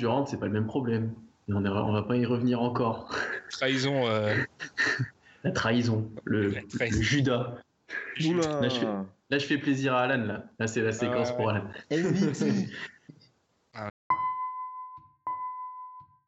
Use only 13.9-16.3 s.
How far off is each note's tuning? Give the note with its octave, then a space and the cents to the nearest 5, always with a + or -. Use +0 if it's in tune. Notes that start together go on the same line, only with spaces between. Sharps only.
B5 +45
B5 +35